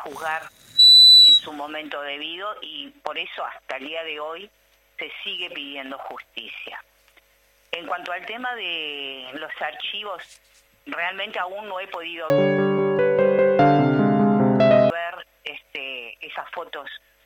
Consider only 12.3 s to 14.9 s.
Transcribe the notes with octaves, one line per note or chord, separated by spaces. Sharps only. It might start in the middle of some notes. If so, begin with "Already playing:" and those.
Already playing: D3 C#5
G3
G3
G3
G3 B4
G3 C5
G3 C5
D3 F5
C3
G#3
G#3
C3
C3 E5
D#5